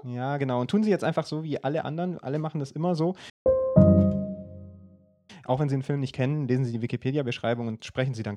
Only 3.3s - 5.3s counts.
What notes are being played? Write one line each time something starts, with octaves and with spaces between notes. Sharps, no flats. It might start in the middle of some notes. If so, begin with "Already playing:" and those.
C5
F#2 E3 G3 D#5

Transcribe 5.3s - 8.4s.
Auch wenn Sie den Film nicht kennen, lesen Sie die Wikipedia-Beschreibung und sprechen Sie dann